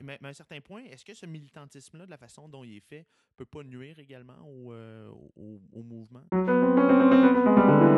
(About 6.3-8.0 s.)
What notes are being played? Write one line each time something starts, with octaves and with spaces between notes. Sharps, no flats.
F#3
B3
C4
C#4
C4
C4
C4
B3
B3
G#3
G3
D3
E3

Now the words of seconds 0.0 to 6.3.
mais, mais à un certain point, est-ce que ce militantisme-là, de la façon dont il est fait, peut pas nuire également au, euh, au, au mouvement?